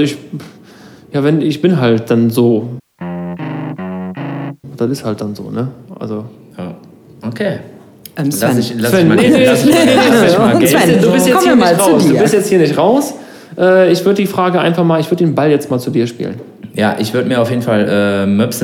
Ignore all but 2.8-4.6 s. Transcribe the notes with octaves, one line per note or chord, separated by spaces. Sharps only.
F2
C3 D#3
F#2
C#3 E3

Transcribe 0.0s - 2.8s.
ich, ja, wenn, ich bin halt dann so,